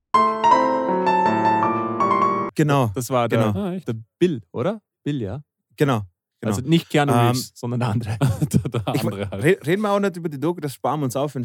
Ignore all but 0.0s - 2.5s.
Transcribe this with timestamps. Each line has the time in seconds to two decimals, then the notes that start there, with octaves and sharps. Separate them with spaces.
0.14 A3 C6
0.44 A#5
0.51 C4 B5
0.88 F#3
1.07 A5
1.25 A2 A5
1.45 A5
1.63 A#2 D6
2.00 G3 C#6
2.11 C6
2.22 C#6